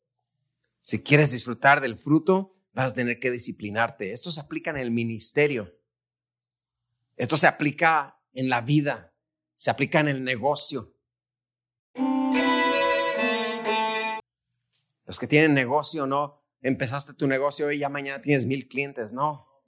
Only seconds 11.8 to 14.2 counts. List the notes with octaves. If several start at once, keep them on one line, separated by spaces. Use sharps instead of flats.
C4 D4
E4 B4
C#5
A3 A#3
A3 A4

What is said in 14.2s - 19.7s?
Los que tienen negocio, no, empezaste tu negocio y ya mañana tienes mil clientes, no,